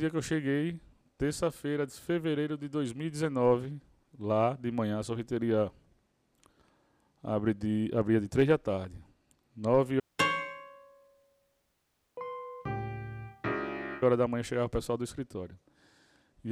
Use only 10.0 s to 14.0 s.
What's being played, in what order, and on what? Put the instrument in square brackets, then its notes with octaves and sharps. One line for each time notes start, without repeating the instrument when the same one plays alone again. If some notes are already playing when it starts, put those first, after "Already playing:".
[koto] C5 C#5
[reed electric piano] B4 C6
[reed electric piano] C#2 A2 [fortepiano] G4
[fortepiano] C#2 C#3 [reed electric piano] E4 F#4 D5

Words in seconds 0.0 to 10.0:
dia que eu cheguei, terça-feira de fevereiro de 2019, lá de manhã, a sorveteria abre de, abria de 3 da tarde. 9